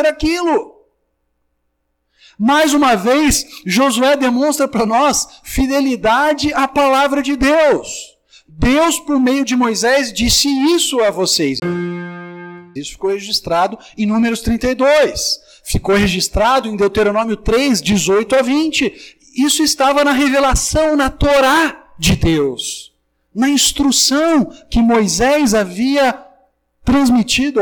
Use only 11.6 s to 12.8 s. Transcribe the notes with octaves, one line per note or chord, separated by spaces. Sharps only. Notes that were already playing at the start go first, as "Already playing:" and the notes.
F3